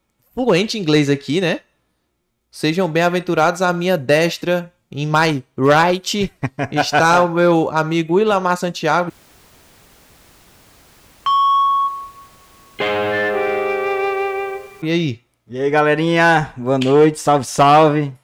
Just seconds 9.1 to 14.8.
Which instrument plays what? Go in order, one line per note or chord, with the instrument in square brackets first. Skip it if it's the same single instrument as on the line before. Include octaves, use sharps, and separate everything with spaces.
[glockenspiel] C#6
[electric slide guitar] G#4 C5 D#5
[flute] A6
G4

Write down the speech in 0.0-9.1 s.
fluente inglês aqui, né? Sejam bem-aventurados à minha destra, em my right, está o meu amigo Ilamar Santiago.